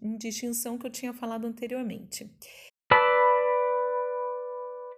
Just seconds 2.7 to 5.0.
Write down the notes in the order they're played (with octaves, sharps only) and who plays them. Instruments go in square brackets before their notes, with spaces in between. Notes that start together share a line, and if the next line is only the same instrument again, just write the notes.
[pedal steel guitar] B4 D5 A5 B5 E6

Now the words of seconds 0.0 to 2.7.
distinção que eu tinha falado anteriormente.